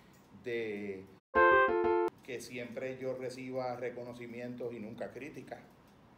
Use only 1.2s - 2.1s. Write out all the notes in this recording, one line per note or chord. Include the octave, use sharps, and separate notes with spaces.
F4 A4 C5
G4
F4 A4
F4 A4